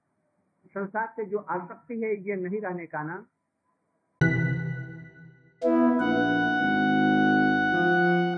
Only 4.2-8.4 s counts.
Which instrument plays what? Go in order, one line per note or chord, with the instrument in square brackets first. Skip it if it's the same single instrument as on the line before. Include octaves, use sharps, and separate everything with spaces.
[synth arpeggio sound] C3 E3 F#6 B6
[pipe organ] B3 E4
[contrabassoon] A#1 [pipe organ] F#5
[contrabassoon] G#1
F3